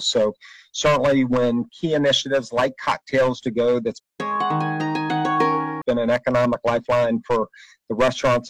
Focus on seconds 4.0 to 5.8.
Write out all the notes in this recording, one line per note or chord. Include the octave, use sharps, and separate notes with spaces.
G#3 C#5
F#5
D#3
G#5
D#4 A#5
G#5
D#3 F#5
C#5
C#4 A#4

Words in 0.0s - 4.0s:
So certainly when key initiatives like Cocktails to Go, that's